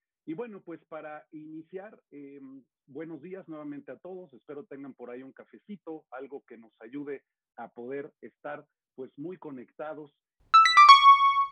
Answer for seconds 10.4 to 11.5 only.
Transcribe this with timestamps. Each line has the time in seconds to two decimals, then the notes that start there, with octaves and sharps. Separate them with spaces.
10.54 E6
10.65 B6
10.77 D6
10.89 C#6